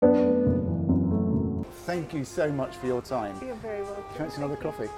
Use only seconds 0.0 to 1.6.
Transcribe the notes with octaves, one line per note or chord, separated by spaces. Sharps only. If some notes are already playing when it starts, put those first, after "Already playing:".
F#2 B3 D4
A3
F#1
E3
F#2
A3
F#1